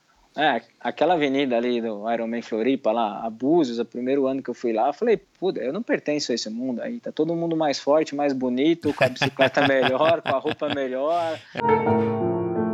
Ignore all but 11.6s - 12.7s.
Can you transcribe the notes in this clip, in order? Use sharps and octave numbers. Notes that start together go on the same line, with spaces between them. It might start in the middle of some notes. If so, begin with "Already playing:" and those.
Already playing: C#3 A3 A#4 A#5
A4
A2 A#4
F3
A3